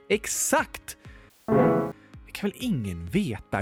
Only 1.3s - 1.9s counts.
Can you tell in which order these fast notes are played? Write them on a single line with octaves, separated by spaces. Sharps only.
A3 C#3 F3 B3 E3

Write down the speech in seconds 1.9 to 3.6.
Det kan väl ingen veta?